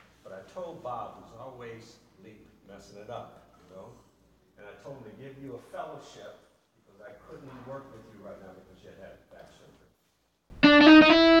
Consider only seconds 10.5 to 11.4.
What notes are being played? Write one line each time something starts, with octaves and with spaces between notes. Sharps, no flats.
D4
D4
D#4
D#4
E4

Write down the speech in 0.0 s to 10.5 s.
but I told Bob, who's always leap messing it up, you know? And I told him to give you a fellowship because I couldn't work with you right now because you had back surgery.